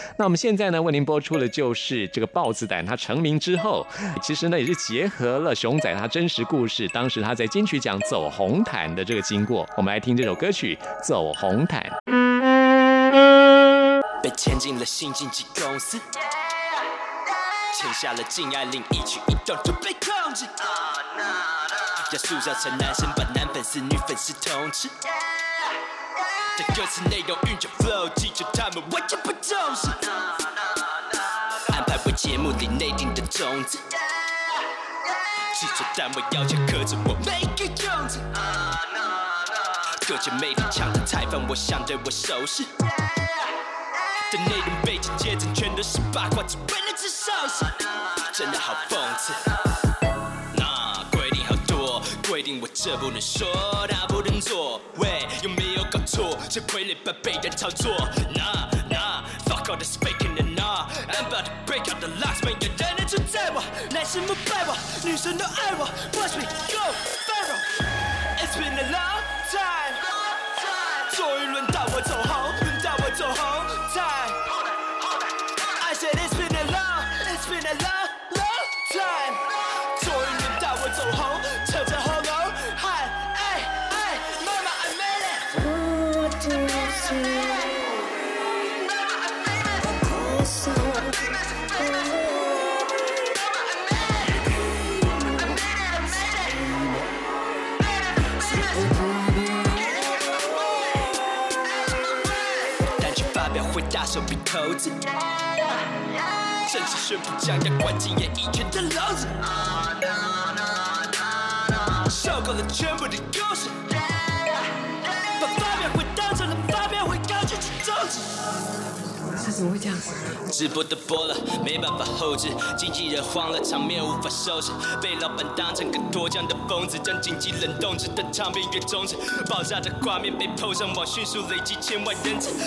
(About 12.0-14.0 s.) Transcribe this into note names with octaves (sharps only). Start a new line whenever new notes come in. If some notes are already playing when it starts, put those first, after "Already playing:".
B3
C4
C#4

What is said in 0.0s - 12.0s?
那我们现在呢为您播出的就是这个豹子胆，他成名之后，其实呢也是结合了熊仔他真实故事，当时他在金曲奖走红毯的这个经过。我们来听这首歌曲《走红毯》。